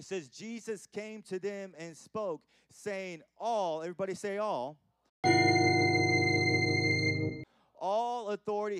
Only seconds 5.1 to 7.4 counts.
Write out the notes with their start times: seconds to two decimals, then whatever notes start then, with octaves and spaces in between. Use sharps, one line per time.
5.24 G#2 C3 D#3 E4 F4 F#5 C7